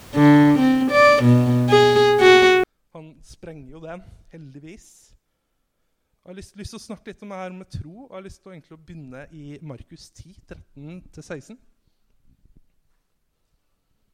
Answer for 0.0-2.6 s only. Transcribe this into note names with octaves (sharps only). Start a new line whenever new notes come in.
D3
C4
D5
B2
G#4
F#4